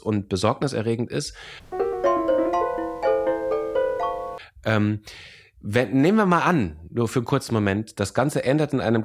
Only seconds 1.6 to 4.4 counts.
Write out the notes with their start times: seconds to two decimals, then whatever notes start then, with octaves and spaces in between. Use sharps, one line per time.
1.72 F#4
1.80 G4 A#4
1.92 F#4
2.04 F4 C#5 E5 G5 C6
2.16 E4
2.28 D#4 C5
2.38 E4
2.45 F4
2.53 F5 A5 C6
2.61 B4
2.78 E4
3.03 A4 C5 E5 G#5
3.26 E4 C5
3.51 A4 D5 G5
3.75 B4 C5
4.00 F5 A5 C#6